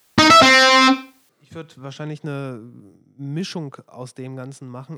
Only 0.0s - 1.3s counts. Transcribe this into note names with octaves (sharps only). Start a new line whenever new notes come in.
D#4
E5
C4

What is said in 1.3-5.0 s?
Ich würde wahrscheinlich eine Mischung aus dem Ganzen machen.